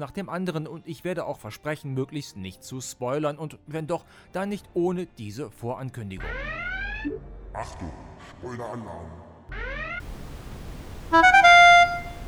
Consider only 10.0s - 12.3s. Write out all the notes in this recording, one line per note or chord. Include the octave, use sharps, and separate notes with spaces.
E4
F#5
G5
F5